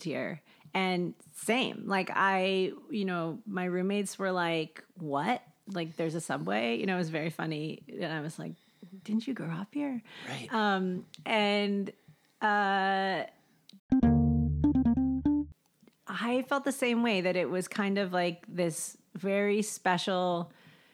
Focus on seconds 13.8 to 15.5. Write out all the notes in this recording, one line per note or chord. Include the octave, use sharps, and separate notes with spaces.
C4
D#2 D3 A#3
D4
C4
A#3
C4
D4